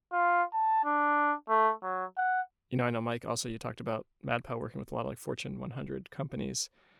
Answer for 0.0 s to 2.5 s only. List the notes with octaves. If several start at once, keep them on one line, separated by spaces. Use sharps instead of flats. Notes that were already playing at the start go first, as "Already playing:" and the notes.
F4
A5
D4
A3
F#3
F#5